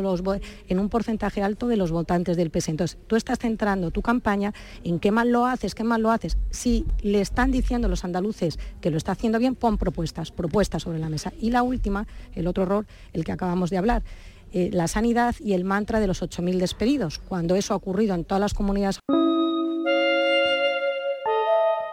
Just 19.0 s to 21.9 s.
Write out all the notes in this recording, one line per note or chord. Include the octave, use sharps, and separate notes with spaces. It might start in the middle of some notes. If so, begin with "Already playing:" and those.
C#4 E4 D#6
C#5 F5
A4 D#5 A5
E5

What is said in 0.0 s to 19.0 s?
los, en un porcentaje alto de los votantes del PS. Entonces, tú estás centrando tu campaña en qué mal lo haces, qué mal lo haces. Si le están diciendo los andaluces que lo está haciendo bien, pon propuestas, propuestas sobre la mesa. Y la última, el otro error, el que acabamos de hablar, eh, la sanidad y el mantra de los 8.000 despedidos. Cuando eso ha ocurrido en todas las comunidades